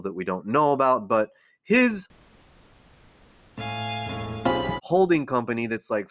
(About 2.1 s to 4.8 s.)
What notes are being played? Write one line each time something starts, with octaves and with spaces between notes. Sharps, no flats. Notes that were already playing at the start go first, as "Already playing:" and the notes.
A2 F5 G#5
E1 A2
B1 C4 C#4 F4 G4 G#4 B5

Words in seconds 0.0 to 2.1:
that we don't know about, but his